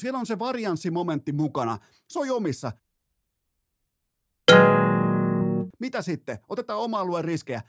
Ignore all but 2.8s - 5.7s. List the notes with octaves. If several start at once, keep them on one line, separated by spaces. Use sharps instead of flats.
A#2 D#3 F#3 G#3 G#4 B4 F6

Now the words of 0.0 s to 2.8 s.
Siellä on se varianssimomentti mukana. Se on jomissa.